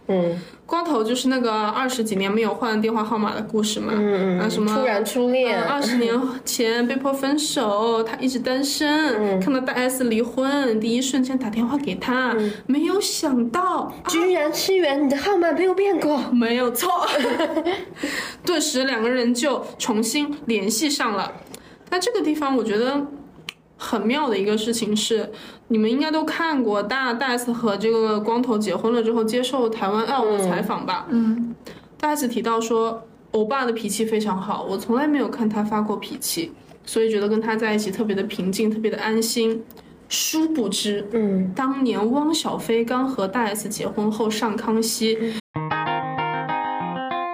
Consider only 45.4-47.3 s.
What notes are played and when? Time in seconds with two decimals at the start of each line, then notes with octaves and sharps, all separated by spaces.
45.56 D#3
45.71 D#3 D#4 G#4
45.86 C4 F4 A#4
46.03 D#3
46.17 D#3 F4 A#4
46.34 C4
46.49 C4 D#4 G#4
46.65 C4
46.80 F3
46.96 C4
47.11 C4 F4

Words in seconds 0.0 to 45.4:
嗯光头就是那个二十几年没有换电话号码的故事嘛。嗯啊，什么突然初恋二十年前被迫分手，他一直单身。看到大 S 离婚，第一瞬间打电话给他，没有想到居然吃圆，你的号码没有变过。没有错，顿时两个人就重新联系上了。但这个地方我觉得很妙的一个事情是，你们应该都看过大大 S 和这个光头结婚了之后接受台湾 L 的采访吧？嗯，大 S 提到说，欧巴的脾气非常好，我从来没有看他发过脾气，所以觉得跟他在一起特别的平静，特别的安心。殊不知，嗯，当年汪小菲刚和大 S 结婚后上康熙，